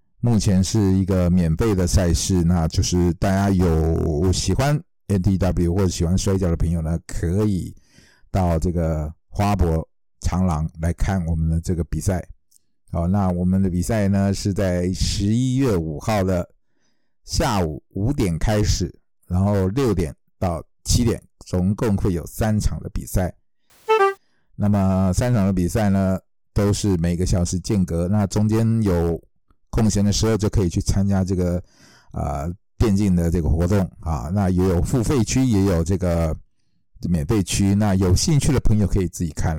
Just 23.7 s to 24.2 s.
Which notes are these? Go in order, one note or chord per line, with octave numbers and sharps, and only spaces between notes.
A4
G4